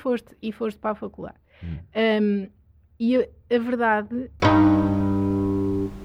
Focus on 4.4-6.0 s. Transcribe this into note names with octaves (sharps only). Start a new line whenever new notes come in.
G2 D#4